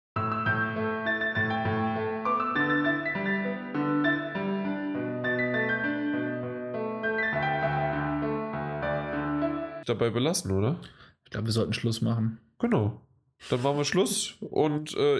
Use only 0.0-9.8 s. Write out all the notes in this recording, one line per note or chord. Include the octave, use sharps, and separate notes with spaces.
A2 E6
E6
A2 G6
A3
E4 A6
A6
A2 A6
G5
A2
A3
B3 D6
E6
D3 A6
A6
E4 A6
B6
G3
A6
B3
D3
E4 A6
G3
D4
B2
B2 A6
B6
A3 A6
G6
D4
B2
B2
A3
A3 G6
B6
A6
D2 E5
G5
D2 E5
D3
A3
D2
D2 D5
D3
E4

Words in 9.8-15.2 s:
dabei belassen, oder? Ich glaube, wir sollten Schluss machen. Genau. Dann machen wir Schluss und äh,